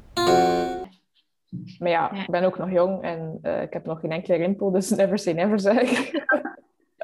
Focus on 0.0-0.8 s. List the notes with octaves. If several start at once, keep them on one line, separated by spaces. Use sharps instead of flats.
F4
F2 F#4